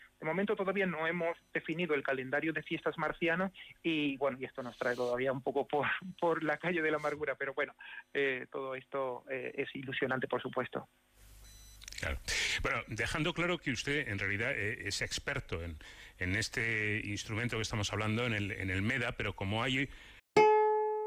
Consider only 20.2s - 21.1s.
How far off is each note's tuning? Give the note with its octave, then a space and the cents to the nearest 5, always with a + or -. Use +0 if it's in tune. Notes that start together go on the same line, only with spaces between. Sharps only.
A4 -45